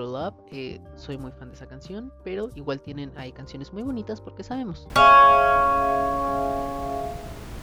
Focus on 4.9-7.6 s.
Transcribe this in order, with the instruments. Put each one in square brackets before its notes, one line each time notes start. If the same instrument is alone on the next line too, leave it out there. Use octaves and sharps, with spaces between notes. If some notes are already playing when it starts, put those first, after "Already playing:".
[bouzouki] C#4 [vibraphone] G#4 E5 F5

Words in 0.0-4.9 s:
to Love. Eh, soy muy fan de esa canción, pero igual tienen ahí canciones muy bonitas porque sabemos,